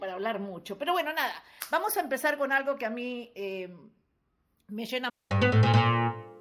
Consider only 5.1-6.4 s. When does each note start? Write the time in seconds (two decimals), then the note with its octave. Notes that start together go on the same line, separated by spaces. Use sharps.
5.31 G2
5.42 B3
5.52 A2
5.63 A#2
5.74 A#2